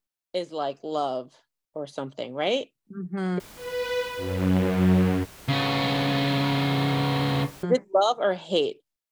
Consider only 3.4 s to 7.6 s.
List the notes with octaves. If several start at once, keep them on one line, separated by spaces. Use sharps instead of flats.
B4
F#2
C#3 B3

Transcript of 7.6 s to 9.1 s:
Is it love or hate?